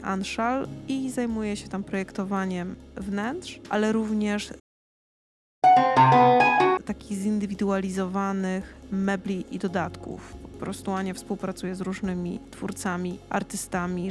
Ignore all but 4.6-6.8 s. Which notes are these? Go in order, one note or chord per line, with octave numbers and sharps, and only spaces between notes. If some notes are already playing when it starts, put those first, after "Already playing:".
F#5
C4
C3
B3
G#5
F#4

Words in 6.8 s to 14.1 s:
takich zindywidualizowanych mebli i dodatków. Po prostu Ania współpracuje z różnymi twórcami, artystami,